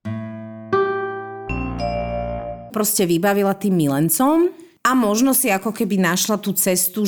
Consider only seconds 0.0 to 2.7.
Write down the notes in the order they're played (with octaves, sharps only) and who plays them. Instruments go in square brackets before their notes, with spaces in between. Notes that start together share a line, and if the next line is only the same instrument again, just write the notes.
[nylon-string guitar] A2
[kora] G4
[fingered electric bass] A#1 [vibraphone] C4
[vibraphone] D5 F5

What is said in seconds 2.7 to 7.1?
proste vybavila tým milencom a možno si ako keby našla tú cestu,